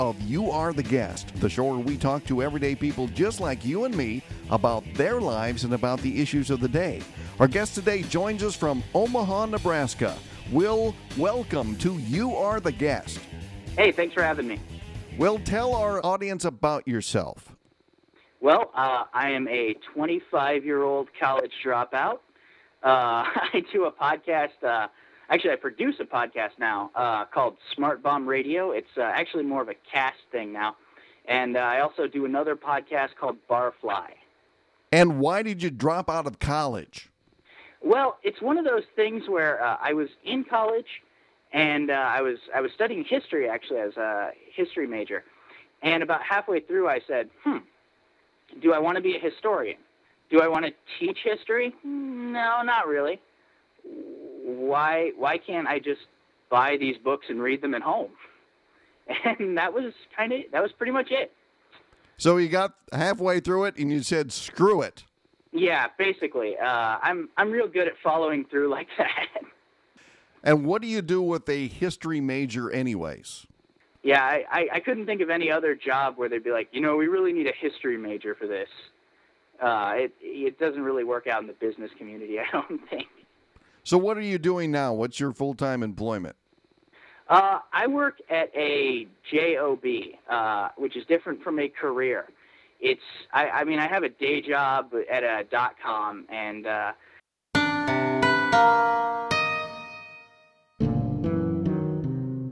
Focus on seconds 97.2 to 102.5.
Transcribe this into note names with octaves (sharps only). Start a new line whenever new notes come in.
D4
C3
B4
A#3
D#5
F#1 A#2 D3 A3
F#2 E3
D#3 F#3
C3